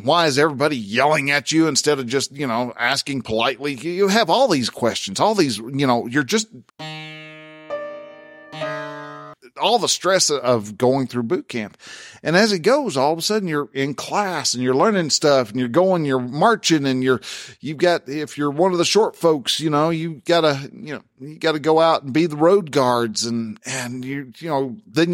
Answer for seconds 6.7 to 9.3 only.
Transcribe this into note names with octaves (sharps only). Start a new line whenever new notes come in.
D#3
D5
D#3
D3 D#5